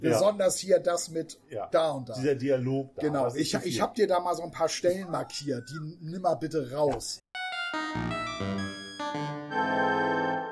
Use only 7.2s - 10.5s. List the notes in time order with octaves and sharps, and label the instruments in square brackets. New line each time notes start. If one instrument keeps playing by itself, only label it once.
[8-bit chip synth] F#5
F5
D#4
A#1
E5
D6
G2
G#6
D4
D3
[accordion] G#2 E3 G#3 C4 A4 G6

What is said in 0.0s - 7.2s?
Ja. Besonders hier das mit ja. da und da. Dieser Dialog. Da, genau. Ich, ich habe dir da mal so ein paar Stellen markiert. Die nimm mal bitte raus.